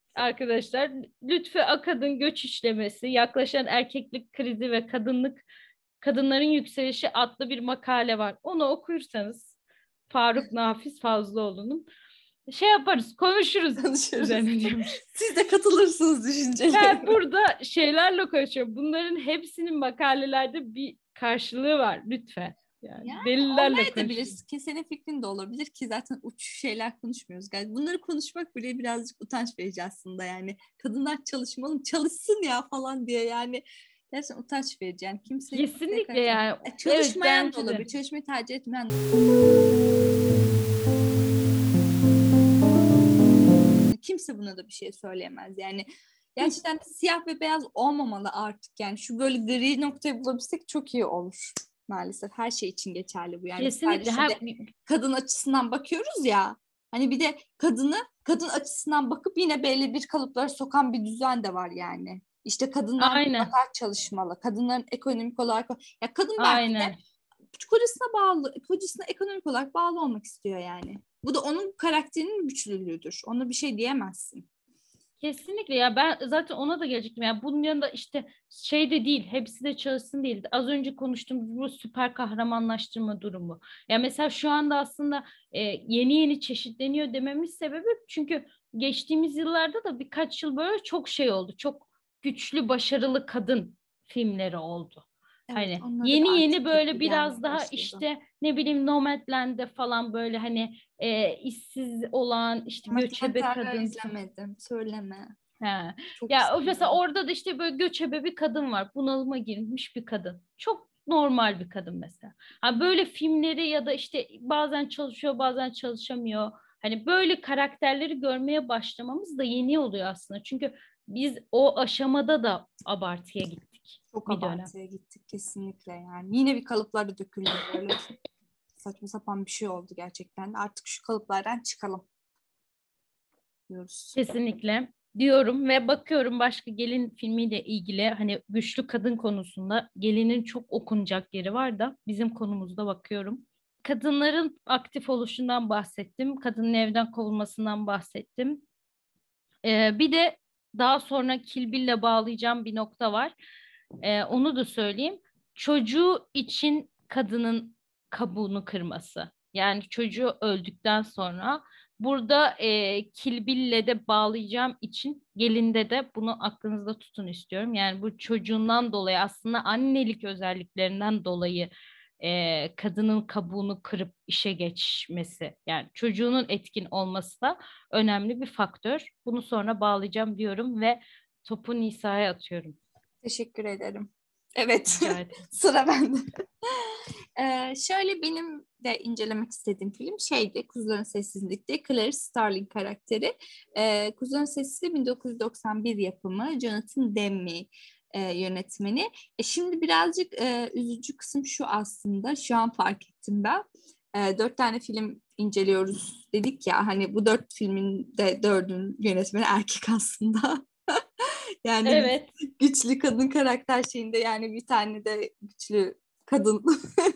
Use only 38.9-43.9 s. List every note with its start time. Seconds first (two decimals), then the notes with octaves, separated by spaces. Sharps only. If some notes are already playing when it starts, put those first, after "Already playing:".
Already playing: C3 G#4
39.12 B3 A4
39.28 B4
39.41 G#2 A4
39.57 A4
39.71 B3
40.00 G#2
40.30 A2
40.58 A2
40.86 A2 C4
41.16 A2
41.45 A2
41.74 F3
42.03 A2 C4
42.32 A2 C4
42.61 G#3 D4
42.72 D4
42.75 E4
42.90 C3 D4
43.19 G#3 B3
43.48 F3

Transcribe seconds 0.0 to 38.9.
arkadaşlar. Lütfü Akad'ın göç işlemesi, yaklaşan erkeklik krizi ve kadınlık kadınların yükselişi adlı bir makale var. Onu okursanız Faruk Nafiz Fazlıoğlu'nun şey yaparız, konuşuruz. Konuşuruz. Siz de katılırsınız düşüncelerime. Ben burada şeylerle konuşuyorum. Bunların hepsinin makalelerde bir karşılığı var lütfen. Yani, yani delillerle konuşuyoruz. Ki senin fikrin de olabilir ki zaten uç şeyler konuşmuyoruz. Yani bunları konuşmak bile birazcık utanç verici aslında yani. Kadınlar çalışmalı, çalışsın ya falan diye yani. Gerçekten utanç verici yani kimse kesinlikle yani e, çalışmayan evet, da olabilir çalışmayı tercih etmeyen